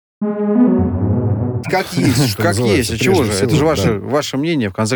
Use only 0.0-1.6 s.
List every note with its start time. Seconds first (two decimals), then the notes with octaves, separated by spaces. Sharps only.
0.21 G#3
0.55 B3
0.67 F#3
0.79 F#2
0.90 F#2
1.01 G#2
1.13 B2
1.24 G#2
1.32 F#2
1.41 B2